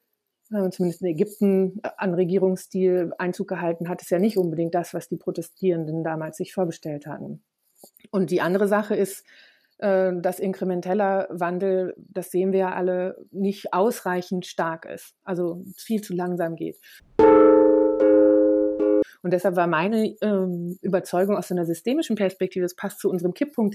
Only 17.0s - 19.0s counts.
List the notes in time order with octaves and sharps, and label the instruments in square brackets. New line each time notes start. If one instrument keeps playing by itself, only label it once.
[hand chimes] D#4 G#4 C5 [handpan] A4
[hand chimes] D#4 G#4 C5
D#4 G#4 C5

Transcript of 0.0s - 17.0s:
äh, zumindest in Ägypten an Regierungsstil Einzug gehalten hat, ist ja nicht unbedingt das, was die Protestierenden damals sich vorgestellt hatten. Und die andere Sache ist, äh, dass inkrementeller Wandel, das sehen wir ja alle, nicht ausreichend stark ist, also viel zu langsam geht.